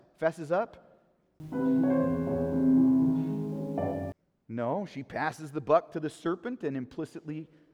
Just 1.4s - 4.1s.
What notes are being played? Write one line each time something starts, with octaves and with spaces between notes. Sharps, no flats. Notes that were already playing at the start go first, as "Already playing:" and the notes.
Already playing: D#3
C3 B4
E3
C#5
C5
E2
E2 C#5
C3
E3
D#3
G#3
C#4
F#2 D5